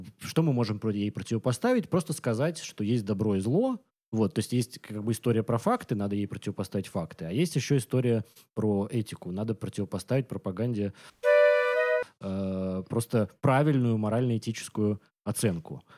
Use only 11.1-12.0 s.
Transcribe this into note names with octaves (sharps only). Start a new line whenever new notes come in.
B4 D5
D#5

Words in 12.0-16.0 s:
э, просто правильную морально-этическую оценку.